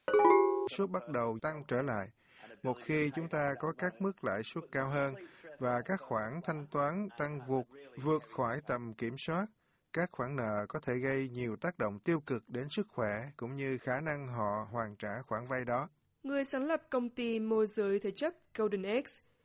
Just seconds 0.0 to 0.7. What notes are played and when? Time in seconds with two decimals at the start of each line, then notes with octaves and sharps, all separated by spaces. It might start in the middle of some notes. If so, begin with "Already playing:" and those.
0.08 C5
0.14 G#4
0.19 G#5
0.25 F4
0.30 G4